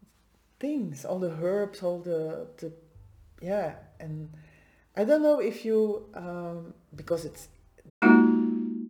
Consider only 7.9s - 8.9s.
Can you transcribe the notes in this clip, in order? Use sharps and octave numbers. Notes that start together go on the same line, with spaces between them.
G#3 A#3 D#4 F4 F#4 F#5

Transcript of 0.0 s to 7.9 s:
things, all the herbs, all the the yeah, and I don't know if you um, because it's